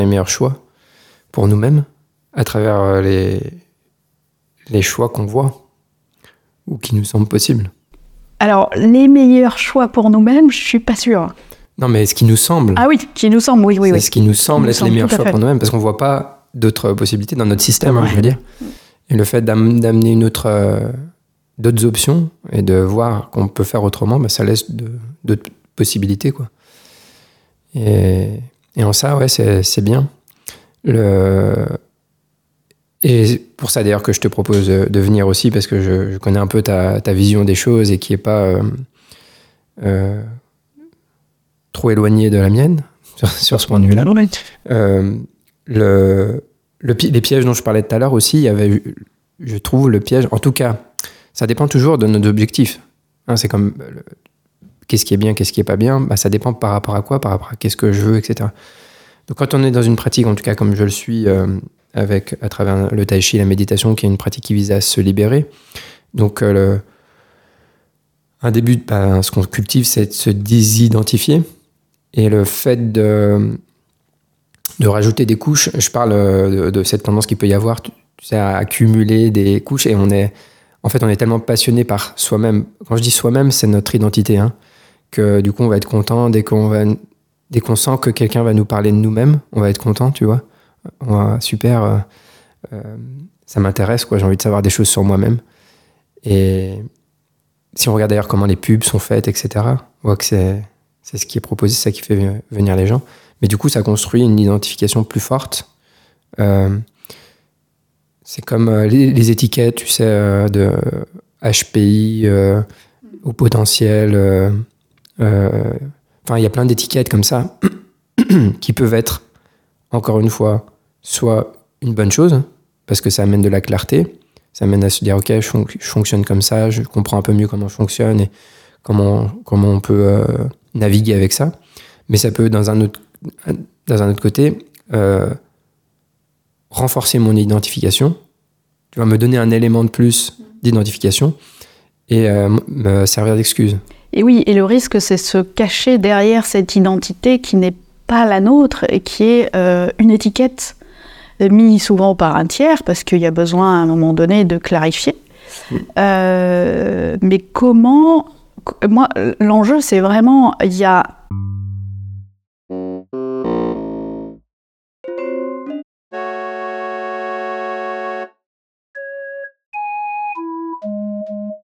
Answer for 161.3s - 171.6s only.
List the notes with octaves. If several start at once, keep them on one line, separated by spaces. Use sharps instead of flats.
G2
F#2
C3
A#1
A1
F4 C5
C4 F#4 C5 C#5 C6
C#4 D4 D#5
A3 F#4 C#5
C#5
G#5
E4
G#3
G#3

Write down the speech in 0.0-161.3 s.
les meilleurs choix pour nous-mêmes à travers les, les choix qu'on voit ou qui nous semblent possibles. Alors, les meilleurs choix pour nous-mêmes, je suis pas sûre. Non, mais ce qui nous semble. Ah oui, qui nous semble, oui, oui. C'est ce qui nous semble être les meilleurs choix pour nous-mêmes, parce qu'on voit pas d'autres possibilités dans notre système, hein, je veux dire. Et le fait d'amener une autre, euh, d'autres options et de voir qu'on peut faire autrement, bah, ça laisse d'autres possibilités, quoi. Et, et en ça, ouais, c'est bien. Le, et pour ça d'ailleurs que je te propose de venir aussi, parce que je, connais un peu ta, vision des choses et qui n'est pas euh, euh, trop éloignée de la mienne sur, ce point de vue-là. Euh, le, les pièges dont je parlais tout à l'heure aussi, il y avait, je trouve, le piège, en tout cas, ça dépend toujours de nos objectifs. Hein, c'est comme qu'est-ce qui est bien, qu'est-ce qui est pas bien, bah, ça dépend par rapport à quoi, par rapport à qu'est-ce que je veux, etc. Donc quand on est dans une pratique, en tout cas comme je le suis, avec, à travers le tai chi, la méditation, qui est une pratique qui vise à se libérer. Donc, euh, un début, bah, ce qu'on cultive, c'est de se désidentifier. Et le fait de, de rajouter des couches, je parle euh, de, cette tendance qu'il peut y avoir, tu à accumuler des couches. Et on est, en fait, on est tellement passionné par soi-même. Quand je dis soi-même, c'est notre identité. Hein, que du coup, on va être content dès qu'on va, dès qu'on sent que quelqu'un va nous parler de nous-mêmes, on va être content, tu vois super, euh, euh, ça m'intéresse, quoi. J'ai envie de savoir des choses sur moi-même. Et si on regarde d'ailleurs comment les pubs sont faites, etc., on voit que c'est, ce qui est proposé, c'est ça qui fait venir les gens. Mais du coup, ça construit une identification plus forte. Euh, c'est comme les, étiquettes, tu sais, de HPI au potentiel. Enfin, il y a plein d'étiquettes comme ça qui peuvent être, encore une fois, soit une bonne chose, parce que ça amène de la clarté, ça amène à se dire, ok, je, fonctionne comme ça, je comprends un peu mieux comment je fonctionne et comment, comment on peut euh, naviguer avec ça. Mais ça peut, dans un autre, dans un autre côté, euh, renforcer mon identification, tu vas me donner un élément de plus d'identification et euh, me servir d'excuse. Et oui, et le risque, c'est se cacher derrière cette identité qui n'est pas la nôtre et qui est une étiquette mis souvent par un tiers, parce qu'il y a besoin à un moment donné de clarifier. Euh, mais comment. Moi, l'enjeu, c'est vraiment. Il y a